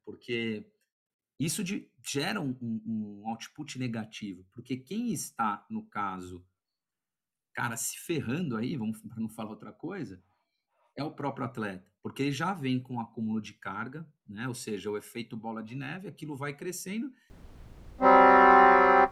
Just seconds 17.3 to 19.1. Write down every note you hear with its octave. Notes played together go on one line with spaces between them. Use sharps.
F#3 G3 C4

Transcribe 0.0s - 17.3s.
Porque isso de, gera um, um, output negativo, porque quem está, no caso, cara, se ferrando aí, vamos para não falar outra coisa, é o próprio atleta, porque ele já vem com um acúmulo de carga, né? Ou seja, o efeito bola de neve, aquilo vai crescendo